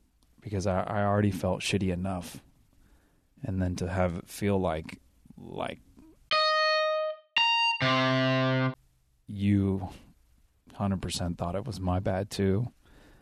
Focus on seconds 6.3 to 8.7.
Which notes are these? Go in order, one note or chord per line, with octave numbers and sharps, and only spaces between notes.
D#5
A#5
C3